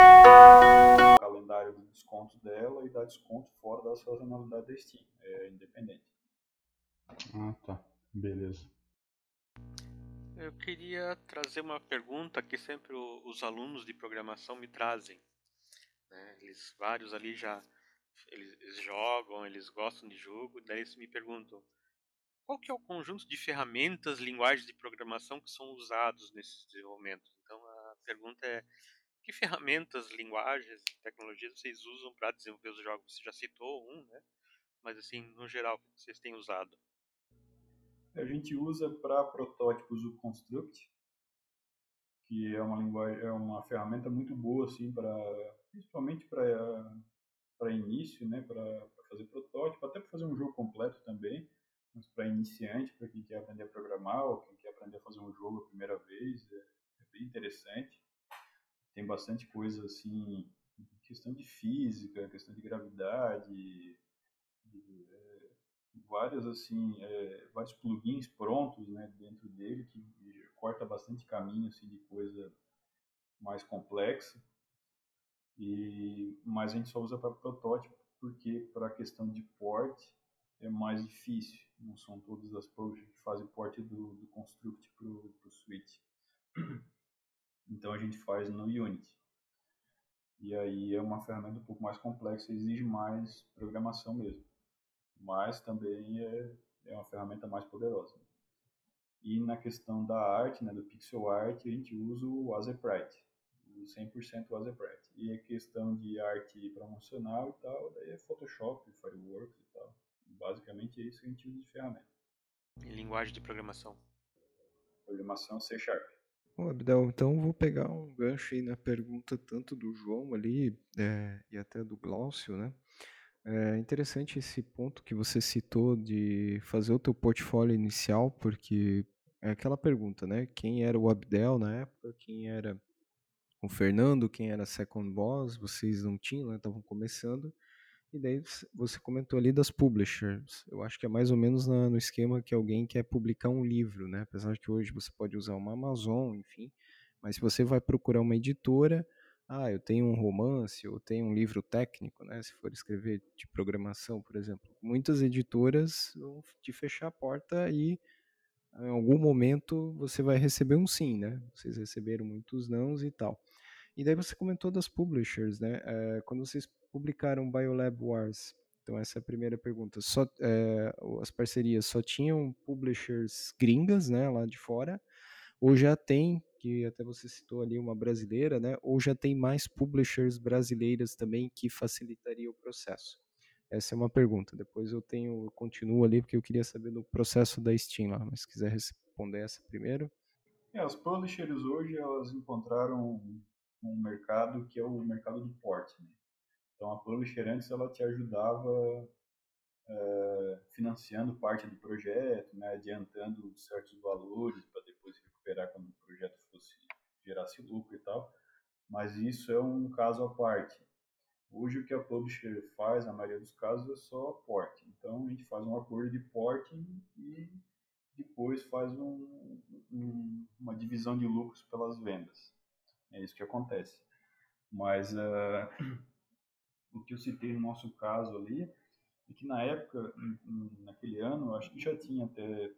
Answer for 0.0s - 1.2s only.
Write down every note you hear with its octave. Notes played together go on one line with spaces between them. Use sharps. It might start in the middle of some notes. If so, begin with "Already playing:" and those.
Already playing: F#4
B3
F#4
F#4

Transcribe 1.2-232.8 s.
calendário de desconto dela e dar desconto fora da sazonalidade da Steam, é independente. Ah, tá. Beleza. Eu queria trazer uma pergunta que sempre os alunos de programação me trazem. Né? Eles, vários ali já eles, jogam, eles gostam de jogo, daí eles me perguntam qual que é o conjunto de ferramentas, linguagens de programação que são usados nesse desenvolvimento. Então a pergunta é que ferramentas, linguagens, tecnologias vocês usam para desenvolver os jogos? Você já citou um, né? Mas assim, no geral, o que vocês têm usado? A gente usa para protótipos o Construct, que é uma linguagem, é uma ferramenta muito boa assim para principalmente para para início, né, para fazer protótipo, até para fazer um jogo completo também, mas para iniciante, para quem quer aprender a programar ou quem quer aprender a fazer um jogo a primeira vez, é, é bem interessante. Tem bastante coisa assim, questão de física, questão de gravidade, de, é, várias assim, é, vários plugins prontos, né, dentro dele que corta bastante caminho assim de coisa mais complexa. E mas a gente só usa para protótipo porque para a questão de porte é mais difícil. Não são todas as publishers que fazem porte do, do Construct para o Switch. Então a gente faz no Unity. E aí é uma ferramenta um pouco mais complexa, exige mais programação mesmo. Mas também é, é uma ferramenta mais poderosa. E na questão da arte, né, do pixel art, a gente usa o Azeprite 100% o Azeprite. E a questão de arte promocional e tal, daí é Photoshop, Fireworks e tal. Basicamente é isso que a gente usa de ferramenta. E linguagem de programação? Programação C Sharp. Bom, Abdel, então vou pegar um gancho aí na pergunta tanto do João ali é, e até do Glaucio, né? É interessante esse ponto que você citou de fazer o teu portfólio inicial, porque é aquela pergunta, né? Quem era o Abdel na época, quem era o Fernando, quem era second boss, vocês não tinham, né? Estavam começando. E daí você comentou ali das publishers. Eu acho que é mais ou menos na, no esquema que alguém quer publicar um livro, né? Apesar de que hoje você pode usar uma Amazon, enfim. Mas se você vai procurar uma editora, ah, eu tenho um romance, ou tenho um livro técnico, né? Se for escrever de programação, por exemplo. Muitas editoras vão te fechar a porta e em algum momento você vai receber um sim, né? Vocês receberam muitos nãos e tal. E daí você comentou das publishers, né? É, quando vocês publicaram Biolab Wars, então essa é a primeira pergunta. Só, é, as parcerias só tinham publishers gringas, né, lá de fora, ou já tem, que até você citou ali uma brasileira, né, ou já tem mais publishers brasileiras também que facilitaria o processo? Essa é uma pergunta. Depois eu tenho, eu continuo ali porque eu queria saber do processo da Steam lá, mas se quiser responder essa primeiro. É, as publishers hoje elas encontraram um mercado que é o mercado do porte. Né? Então a publisher antes ela te ajudava é, financiando parte do projeto, né, adiantando certos valores para depois recuperar quando o projeto fosse gerasse lucro e tal. Mas isso é um caso à parte. Hoje o que a publisher faz, na maioria dos casos, é só porte. Então a gente faz um acordo de porting e depois faz um, um, uma divisão de lucros pelas vendas. É isso que acontece. Mas uh, o que eu citei no nosso caso ali é que na época, naquele ano, acho que já tinha até